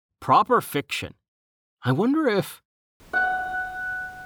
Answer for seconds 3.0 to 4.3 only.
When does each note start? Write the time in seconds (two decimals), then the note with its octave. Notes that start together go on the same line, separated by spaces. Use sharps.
3.13 F#5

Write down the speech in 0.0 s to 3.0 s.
Proper fiction. I wonder if.